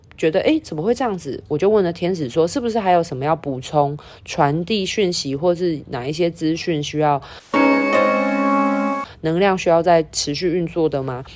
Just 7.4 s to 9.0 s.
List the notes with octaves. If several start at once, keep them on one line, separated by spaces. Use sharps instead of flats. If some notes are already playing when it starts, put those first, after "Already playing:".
G#3 C#4 D#4 B4 C#5 A#5 C#6 C#7
C4 C#4 C5 D#5